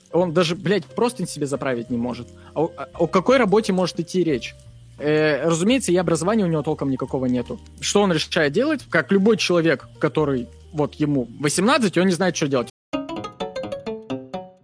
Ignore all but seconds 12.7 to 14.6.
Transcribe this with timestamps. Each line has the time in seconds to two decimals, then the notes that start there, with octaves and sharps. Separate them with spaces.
12.93 C#4 D#4
13.09 E4
13.17 G#2
13.24 G#4
13.40 F#3 A4
13.56 C5
13.64 G#2
13.72 C#5
13.87 A3
14.10 C3
14.34 F#3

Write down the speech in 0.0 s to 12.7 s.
Он даже, блядь, просто себе заправить не может. О, о какой работе может идти речь? Э, разумеется, и образования у него толком никакого нету. Что он решает делать? Как любой человек, который вот ему 18, и он не знает, что делать.